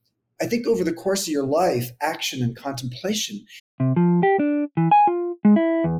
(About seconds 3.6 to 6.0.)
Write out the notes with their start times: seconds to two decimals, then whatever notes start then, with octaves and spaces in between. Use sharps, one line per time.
3.80 C3
3.96 F3
4.23 G4
4.39 D4
4.77 E3
4.91 G#5
5.07 F4
5.45 G#3
5.56 E4
5.84 E2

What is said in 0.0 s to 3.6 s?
I think over the course of your life, action and contemplation,